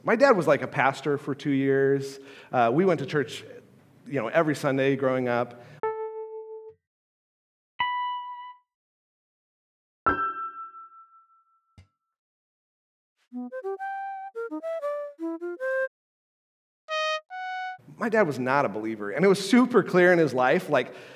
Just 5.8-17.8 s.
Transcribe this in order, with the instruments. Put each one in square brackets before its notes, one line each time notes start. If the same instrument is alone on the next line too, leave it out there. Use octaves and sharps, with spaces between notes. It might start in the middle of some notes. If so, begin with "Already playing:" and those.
[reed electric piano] A4
[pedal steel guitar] B5
[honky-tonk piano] E6 G6
[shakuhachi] B3
C5
G4
G5
A#4
D#4
E5
D5
E4
F4
C5
[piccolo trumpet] D#5
F#5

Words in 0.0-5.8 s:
My dad was like a pastor for two years. Uh, we went to church, you know, every Sunday growing up